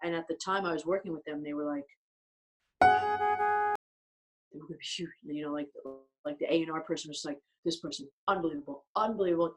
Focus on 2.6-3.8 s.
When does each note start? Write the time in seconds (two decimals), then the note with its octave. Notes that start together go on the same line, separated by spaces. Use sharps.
2.81 G#4 F#5
3.00 G#4
3.19 G#4
3.37 G#4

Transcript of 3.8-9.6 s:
they were gonna shoot, you know, like like the A and R person was like, this person, unbelievable, unbelievable.